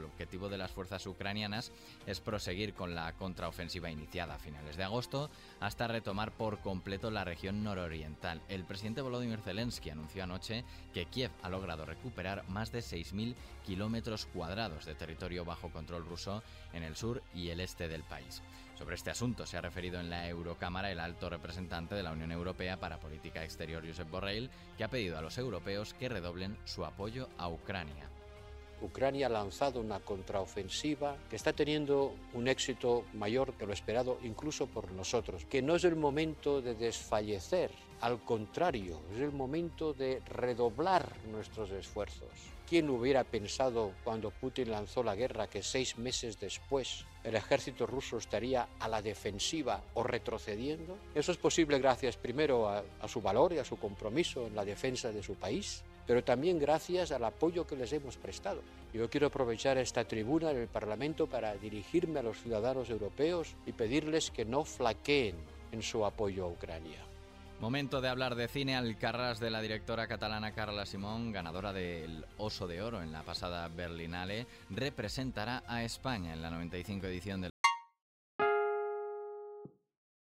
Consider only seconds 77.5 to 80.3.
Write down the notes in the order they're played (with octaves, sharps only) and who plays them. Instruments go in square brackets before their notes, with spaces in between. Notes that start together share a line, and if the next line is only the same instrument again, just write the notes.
[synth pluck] A#5 C#6 C7
[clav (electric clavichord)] G#4 F5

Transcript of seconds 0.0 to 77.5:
El objetivo de las fuerzas ucranianas es proseguir con la contraofensiva iniciada a finales de agosto hasta retomar por completo la región nororiental. El presidente Volodymyr Zelensky anunció anoche que Kiev ha logrado recuperar más de 6.000 kilómetros cuadrados de territorio bajo control ruso en el sur y el este del país. Sobre este asunto se ha referido en la Eurocámara el alto representante de la Unión Europea para Política Exterior, Josep Borrell, que ha pedido a los europeos que redoblen su apoyo a Ucrania. Ucrania ha lanzado una contraofensiva que está teniendo un éxito mayor que lo esperado incluso por nosotros, que no es el momento de desfallecer, al contrario, es el momento de redoblar nuestros esfuerzos. ¿Quién hubiera pensado cuando Putin lanzó la guerra que seis meses después el ejército ruso estaría a la defensiva o retrocediendo? Eso es posible gracias primero a, a su valor y a su compromiso en la defensa de su país, pero también gracias al apoyo que les hemos prestado. Yo quiero aprovechar esta tribuna en el Parlamento para dirigirme a los ciudadanos europeos y pedirles que no flaqueen en su apoyo a Ucrania. Momento de hablar de cine al carras de la directora catalana Carla Simón, ganadora del Oso de Oro en la pasada Berlinale, representará a España en la 95 edición de